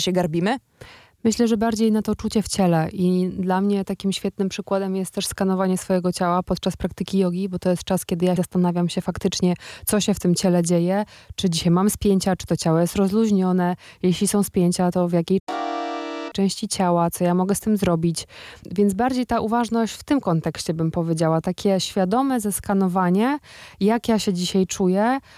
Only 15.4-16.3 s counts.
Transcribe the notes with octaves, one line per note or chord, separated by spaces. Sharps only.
D4 E4 F#4 G4 A#4 F5